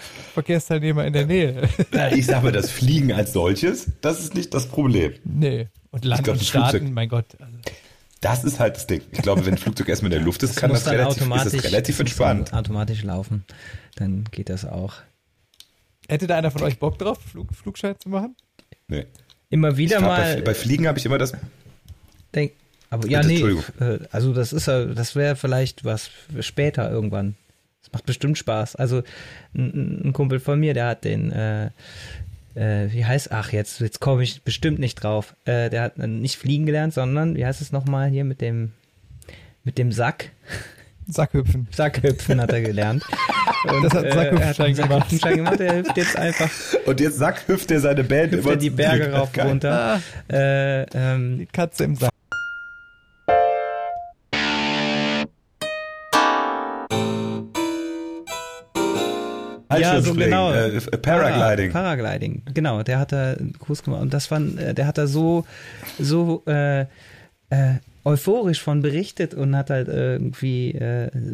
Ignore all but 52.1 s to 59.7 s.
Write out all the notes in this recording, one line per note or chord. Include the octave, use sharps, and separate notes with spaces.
F6
A4 C5 D5 F5
D2
D#5
A#3 B3 C#4 D#4 G4 A4
A1 A2 C3 C4 A4 G5
D#4 E4 B4 D5
B4 E5 G5
E2 G3 C4 D#4 A#4 D5
A#2 G#3 C4 D4 F4